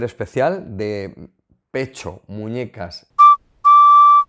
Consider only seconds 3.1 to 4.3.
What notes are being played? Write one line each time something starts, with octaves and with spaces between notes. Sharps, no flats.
D6
D6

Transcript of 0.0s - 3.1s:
especial de pecho, muñecas